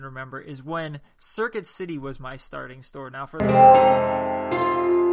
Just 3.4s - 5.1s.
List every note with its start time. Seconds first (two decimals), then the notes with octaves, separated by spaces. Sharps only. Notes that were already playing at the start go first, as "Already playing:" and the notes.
Already playing: F2 C3 G#3
3.49 C4
3.74 D#4
4.51 F4